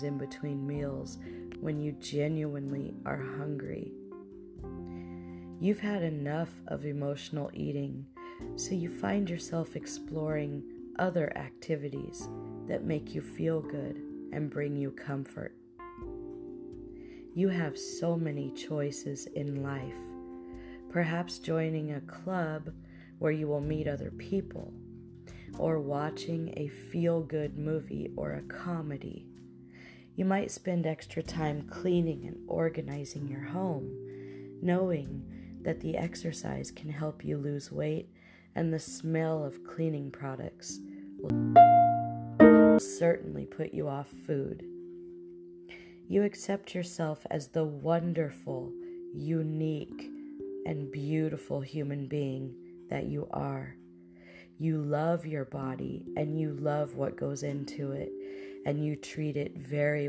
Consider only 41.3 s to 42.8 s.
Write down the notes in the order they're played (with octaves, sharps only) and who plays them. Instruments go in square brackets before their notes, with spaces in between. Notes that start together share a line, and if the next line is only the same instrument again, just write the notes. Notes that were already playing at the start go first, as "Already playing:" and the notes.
Already playing: [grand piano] A#2 D4
[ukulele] F5
[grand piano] A3 D#4 A#4 [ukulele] D#5